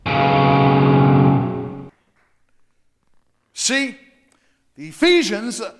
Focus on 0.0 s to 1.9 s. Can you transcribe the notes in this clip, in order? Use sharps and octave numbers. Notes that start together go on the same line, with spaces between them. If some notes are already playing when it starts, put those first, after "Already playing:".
B1 C#3